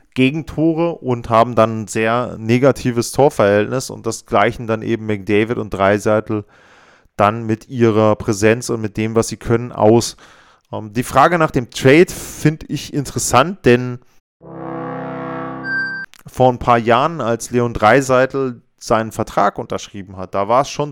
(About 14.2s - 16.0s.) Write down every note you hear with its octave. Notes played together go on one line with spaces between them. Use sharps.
C2 E3
G6